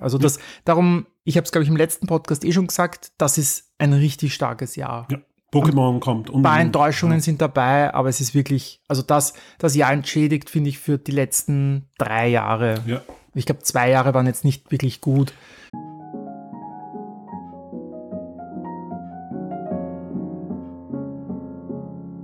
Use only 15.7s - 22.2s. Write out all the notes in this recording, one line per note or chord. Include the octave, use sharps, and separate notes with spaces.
D#3 G#5
F#5
G#3 C#4
F5
D#3 A#5
G#5
F#5
G#5
G#3 C#4 F#5
A#5
F2 G#5
C#5
F3 B3 D#4 B4
D#5
F2 D#5
F5
F3 B3 D#4
A#5
F2 F5
F#5
D#3 F#3 C#4 F#5
F5
D#5
F2 C#5
D#3 F#3 C#4
F2
C#3 G#3 C#4
F2
C#3 G#3 C#4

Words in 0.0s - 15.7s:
Also das, darum, ich habe es, glaube ich, im letzten Podcast eh schon gesagt, das ist ein richtig starkes Jahr. Ja. Pokémon kommt. Ein paar Enttäuschungen sind dabei, aber es ist wirklich, also das, das Jahr entschädigt, finde ich, für die letzten drei Jahre. Ja. Ich glaube, zwei Jahre waren jetzt nicht wirklich gut.